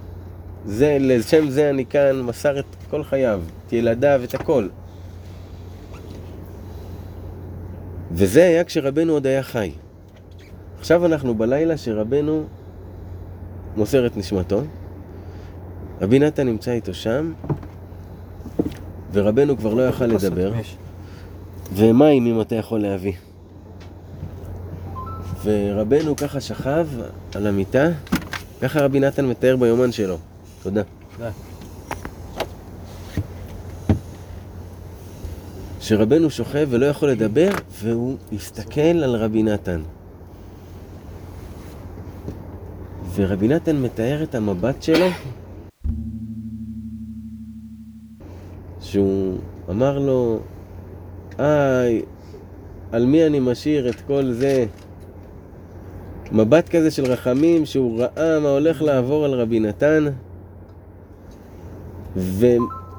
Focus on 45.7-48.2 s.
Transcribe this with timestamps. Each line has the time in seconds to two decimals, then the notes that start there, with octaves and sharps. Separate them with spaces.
45.84 D#2 A2